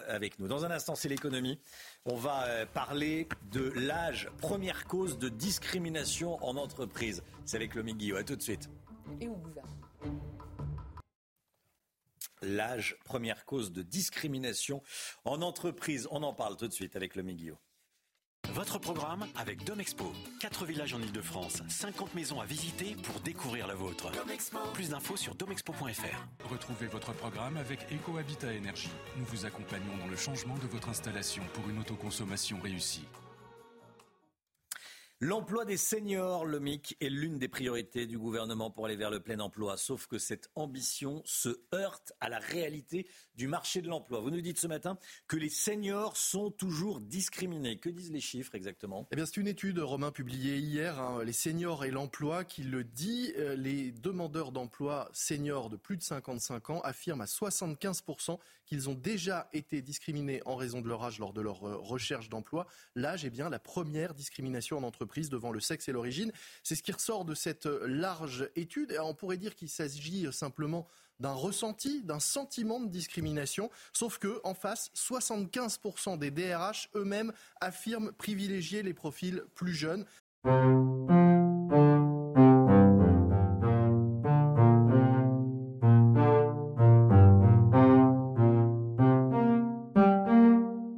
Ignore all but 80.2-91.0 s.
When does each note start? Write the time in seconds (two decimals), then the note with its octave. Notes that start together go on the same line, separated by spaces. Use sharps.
80.45 C3
81.08 F3
81.72 D3
82.35 C3
82.67 G2
82.98 F2
83.30 G2
83.61 A#2
84.25 D3
84.56 A#2
84.88 C3
85.82 A#2
86.15 D3
86.78 A#2
87.09 G2
87.41 A#2
87.72 C3
88.36 A#2
88.99 C3
89.31 A#3
89.95 G3
90.26 A#3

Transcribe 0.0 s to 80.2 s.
avec nous. Dans un instant, c'est l'économie. On va euh, parler de l'âge, première cause de discrimination en entreprise. C'est avec le Guillaume. À tout de suite. Et au gouvernement l'âge, première cause de discrimination en entreprise. On en parle tout de suite avec le Guillaume. Votre programme avec Domexpo. 4 villages en Ile-de-France, 50 maisons à visiter pour découvrir la vôtre. Plus d'infos sur domexpo.fr. Retrouvez votre programme avec EcoHabitat Énergie. Nous vous accompagnons dans le changement de votre installation pour une autoconsommation réussie. L'emploi des seniors, le MIC, est l'une des priorités du gouvernement pour aller vers le plein emploi. Sauf que cette ambition se heurte à la réalité du marché de l'emploi. Vous nous dites ce matin que les seniors sont toujours discriminés. Que disent les chiffres exactement? Eh c'est une étude, Romain, publiée hier, hein, les seniors et l'emploi, qui le dit. Euh, les demandeurs d'emploi seniors de plus de 55 ans affirment à 75% qu'ils ont déjà été discriminés en raison de leur âge lors de leur euh, recherche d'emploi. L'âge est bien la première discrimination en entreprise devant le sexe et l'origine. C'est ce qui ressort de cette large étude. On pourrait dire qu'il s'agit simplement d'un ressenti, d'un sentiment de discrimination. Sauf que, en face, 75% des DRH eux-mêmes affirment privilégier les profils plus jeunes.